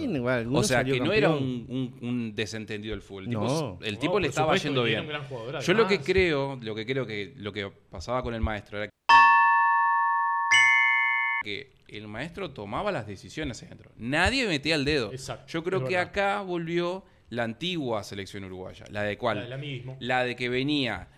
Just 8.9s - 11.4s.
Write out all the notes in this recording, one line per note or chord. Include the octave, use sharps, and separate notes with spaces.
A#5 C#6 A6
A6 C7 C#7 F#7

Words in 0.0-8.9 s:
Sí, igual, o sea, salió que no era un, un- un desentendido del fútbol. El tipo, el le estaba supuesto, yendo bien. Yo lo que creo, lo que creo que lo que pasaba con el maestro era